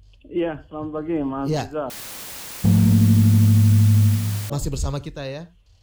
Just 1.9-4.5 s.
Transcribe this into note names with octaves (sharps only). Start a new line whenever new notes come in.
G#2 F3 A3 A#3